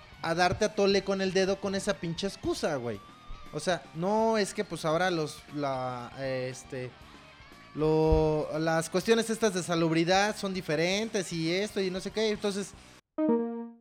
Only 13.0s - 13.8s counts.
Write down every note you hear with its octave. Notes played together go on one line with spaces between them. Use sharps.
D#4
A#3
A#3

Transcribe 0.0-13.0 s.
a darte a tole con el dedo con esa pinche excusa, güey? O sea, no es que pues ahora los la eh, este lo, las cuestiones estas de salubridad son diferentes y esto y no sé qué, entonces